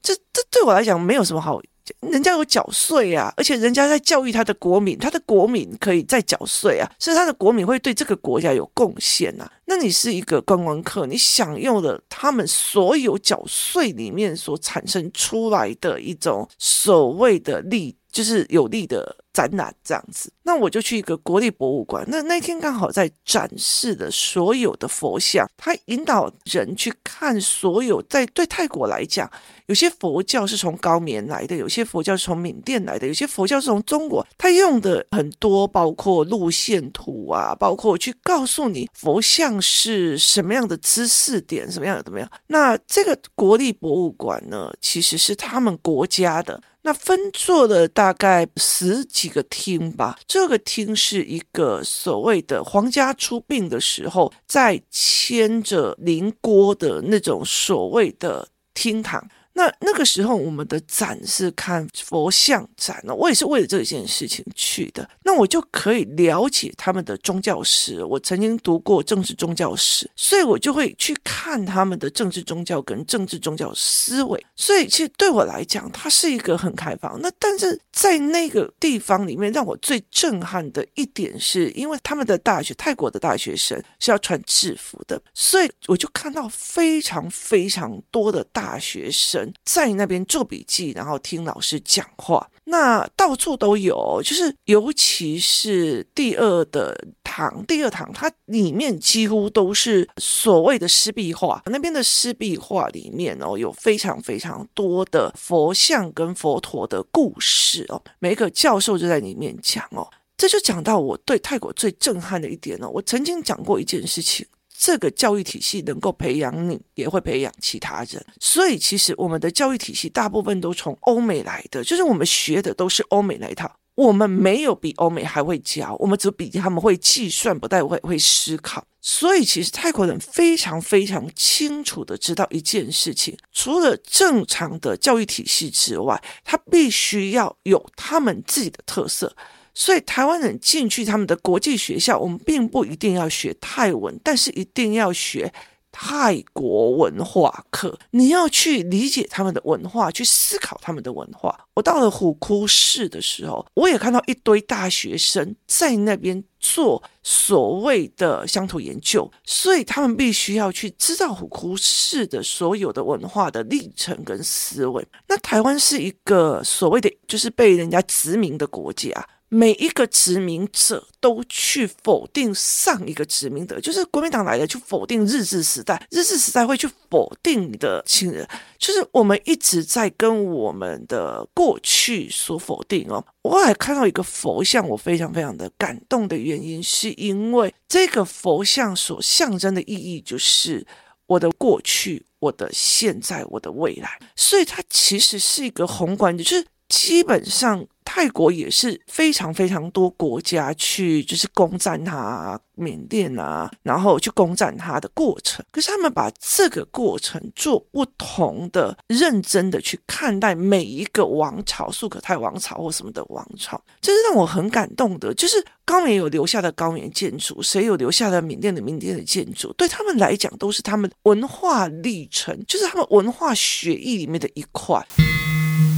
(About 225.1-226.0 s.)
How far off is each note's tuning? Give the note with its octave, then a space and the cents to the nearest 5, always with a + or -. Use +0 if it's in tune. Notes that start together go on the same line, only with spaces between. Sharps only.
D#3 +10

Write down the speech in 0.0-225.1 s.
这这对我来讲没有什么好，人家有缴税啊，而且人家在教育他的国民，他的国民可以再缴税啊，所以他的国民会对这个国家有贡献啊。那你是一个观光客，你享用了他们所有缴税里面所产生出来的一种所谓的利，就是有利的。展览这样子，那我就去一个国立博物馆。那那天刚好在展示的所有的佛像，他引导人去看所有在对泰国来讲，有些佛教是从高棉来的，有些佛教是从缅甸来的，有些佛教是从中国。他用的很多，包括路线图啊，包括去告诉你佛像是什么样的姿势点，什么样的怎么样。那这个国立博物馆呢，其实是他们国家的。那分做了大概十几个厅吧，这个厅是一个所谓的皇家出殡的时候，在牵着灵锅的那种所谓的厅堂。那那个时候我们的展是看佛像展呢，我也是为了这件事情去的。那我就可以了解他们的宗教史，我曾经读过政治宗教史，所以我就会去看他们的政治宗教跟政治宗教思维。所以其实对我来讲，它是一个很开放。那但是在那个地方里面，让我最震撼的一点是，因为他们的大学，泰国的大学生是要穿制服的，所以我就看到非常非常多的大学生在那边做笔记，然后听老师讲话。那到处都有，就是尤其是第二的堂，第二堂它里面几乎都是所谓的湿壁画。那边的湿壁画里面哦，有非常非常多的佛像跟佛陀的故事哦，每一个教授就在里面讲哦。这就讲到我对泰国最震撼的一点哦，我曾经讲过一件事情。这个教育体系能够培养你，也会培养其他人。所以，其实我们的教育体系大部分都从欧美来的，就是我们学的都是欧美那一套。我们没有比欧美还会教，我们只比他们会计算，不太会会思考。所以，其实泰国人非常非常清楚的知道一件事情：除了正常的教育体系之外，他必须要有他们自己的特色。所以台湾人进去他们的国际学校，我们并不一定要学泰文，但是一定要学泰国文化课。你要去理解他们的文化，去思考他们的文化。我到了虎窟寺的时候，我也看到一堆大学生在那边做所谓的乡土研究，所以他们必须要去知道虎窟寺的所有的文化的历程跟思维。那台湾是一个所谓的就是被人家殖民的国家。每一个殖民者都去否定上一个殖民者，就是国民党来了去否定日治时代，日治时代会去否定你的亲人，就是我们一直在跟我们的过去所否定哦。我还看到一个佛像，我非常非常的感动的原因，是因为这个佛像所象征的意义就是我的过去、我的现在、我的未来，所以它其实是一个宏观的，就是基本上。泰国也是非常非常多国家去就是攻占它，缅甸啊，然后去攻占它的过程。可是他们把这个过程做不同的认真的去看待每一个王朝，素可泰王朝或什么的王朝，这是让我很感动的。就是高棉有留下的高棉建筑，谁有留下的缅甸的缅甸的建筑，对他们来讲都是他们文化历程，就是他们文化血液里面的一块。